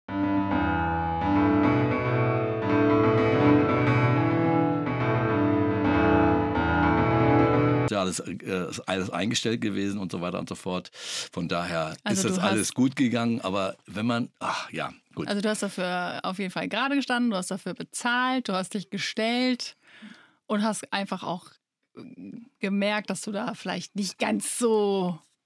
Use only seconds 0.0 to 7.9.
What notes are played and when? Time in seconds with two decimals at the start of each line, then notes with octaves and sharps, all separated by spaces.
0.08 G2
0.23 G2
0.37 G2
0.51 E2
1.21 G2
1.36 A2
1.49 G2
1.63 B2
1.91 B2
2.05 A2
2.62 G2
2.69 A2
2.75 G2
2.90 A2
3.04 B2
3.18 B2
3.32 D3
3.40 G2
3.46 A2
3.60 D3
3.69 B2
3.77 A2
3.87 B2
4.02 D3
4.16 E3
4.30 E3
4.44 D3
4.86 B2
5.00 A2
5.15 A2
5.29 G2
5.71 G2
5.84 E2
5.94 A2
5.99 G2
6.55 E2
6.68 G2
6.83 A2
6.97 B2
7.11 E3
7.20 D3
7.30 E3
7.39 D3
7.53 B2